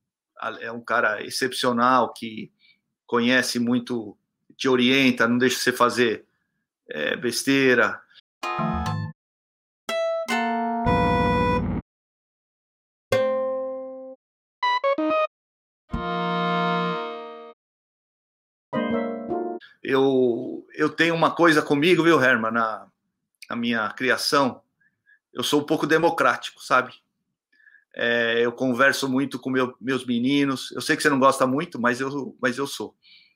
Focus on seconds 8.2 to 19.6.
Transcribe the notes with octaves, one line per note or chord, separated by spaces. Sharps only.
B3 F4 A4 D#5 G#5
D#3 F3 A3 E5
D#2
G#2 D#3 A5
E5
A#3 A4 F#5 C6
A#1 E2 G2 B4
C4
B5
C#5
D#4
D#5
F3 A#3 D#4 F4
G#3 A#3 D4 C5 D#5 B5
A#3 A#4 C#5 E5
D#4 F4 F#4 A4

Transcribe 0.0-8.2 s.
é um cara excepcional que conhece muito, te orienta, não deixa você fazer é, besteira.